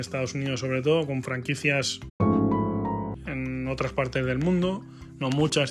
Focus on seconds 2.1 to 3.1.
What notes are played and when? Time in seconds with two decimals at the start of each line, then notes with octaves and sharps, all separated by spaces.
2.20 A1 G#2 F3 A3 C#4 C#6
2.51 B5
2.85 A#5